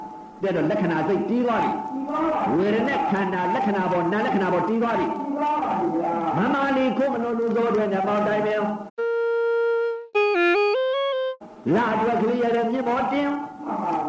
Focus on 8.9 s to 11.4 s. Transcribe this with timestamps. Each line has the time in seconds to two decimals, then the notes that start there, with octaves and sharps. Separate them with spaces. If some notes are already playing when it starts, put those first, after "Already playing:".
8.98 A#4
10.15 G#4
10.35 F4
10.54 G#4
10.74 C5
10.93 C#5
11.13 C5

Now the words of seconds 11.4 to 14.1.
လာအတွက်ကလေးရတဲ့မြင့်ပေါ်တင်မှန်ပါ